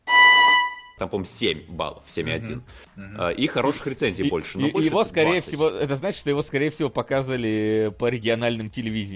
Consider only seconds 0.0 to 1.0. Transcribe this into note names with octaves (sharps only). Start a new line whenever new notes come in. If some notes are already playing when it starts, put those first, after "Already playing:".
B5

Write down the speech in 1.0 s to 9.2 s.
там, по-моему, 7 баллов, 7,1. Uh-huh. И хороших рецензий и, больше. И, больше его, скорее всего, это значит, что его, скорее всего, показывали по региональным телевизи...